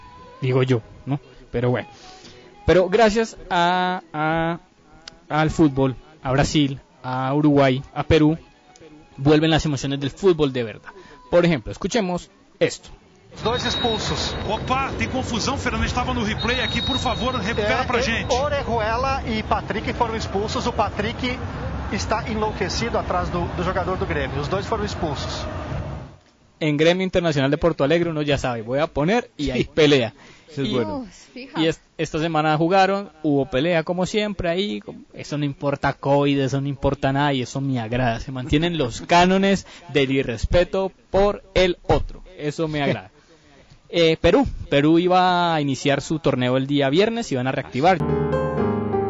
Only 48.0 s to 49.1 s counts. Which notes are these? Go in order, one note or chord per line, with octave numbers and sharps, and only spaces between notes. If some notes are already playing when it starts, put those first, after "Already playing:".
Already playing: D#2 D3 G3
G#4
C5
G#2 G3 A#3 G#4
G4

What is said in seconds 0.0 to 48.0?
digo yo, ¿no? Pero bueno. Pero gracias a, a- al fútbol, a Brasil, a Uruguay, a Perú, vuelven las emociones del fútbol de verdad. Por ejemplo, escuchemos esto. Dois expulsos. Opa, tem confusão, Fernando. Estava no replay aqui, por favor, recupera É, pra gente. Orejuela e Patrick foram expulsos. O Patrick está enlouquecido atrás do, do jogador do Grêmio. Os dois foram expulsos. En Gremio Internacional de Porto Alegre uno ya sabe, voy a poner y hay pelea. Eso es y, bueno. Uf, fija. y es- esta semana jugaron, hubo pelea como siempre ahí, eso no importa COVID, eso no importa nada y eso me agrada, se mantienen los cánones del irrespeto por el otro, eso me agrada. Eh, Perú, Perú iba a iniciar su torneo el día viernes, iban a reactivar,